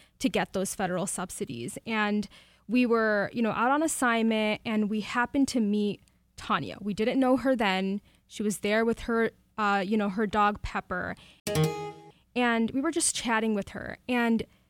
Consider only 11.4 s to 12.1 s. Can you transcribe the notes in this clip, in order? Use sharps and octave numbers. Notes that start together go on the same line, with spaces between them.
G#3
D#3
G#4